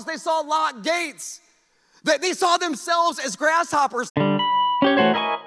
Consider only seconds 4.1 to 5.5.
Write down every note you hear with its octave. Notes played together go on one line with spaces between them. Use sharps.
D3 G3
B5
C#4 G4 C#5
E3 A3 F#4 C5 C#5
E4 A#4 D#5 G#5 C#6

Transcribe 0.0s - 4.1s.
They saw locked gates. They, they saw themselves as grasshoppers.